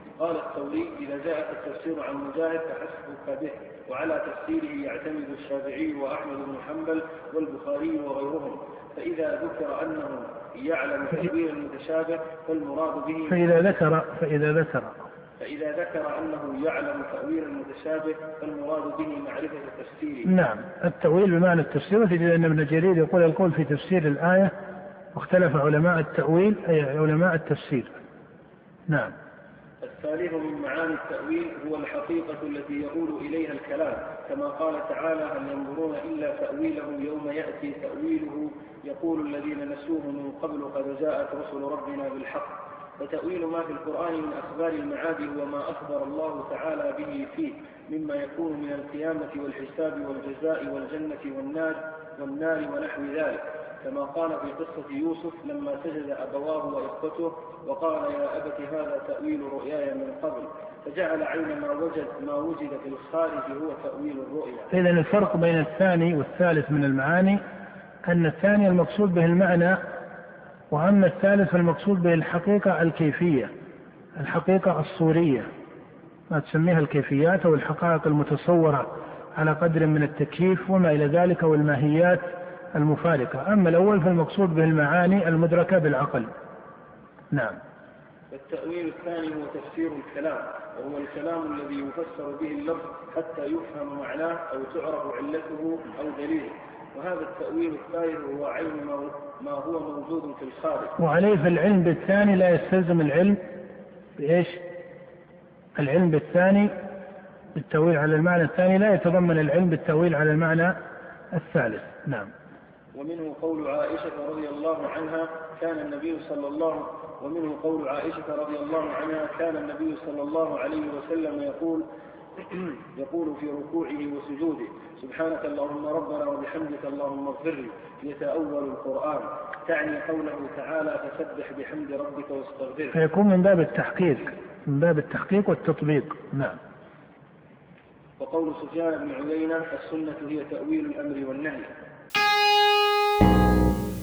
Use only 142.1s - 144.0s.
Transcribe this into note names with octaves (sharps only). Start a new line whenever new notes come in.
G#4
B1 G#2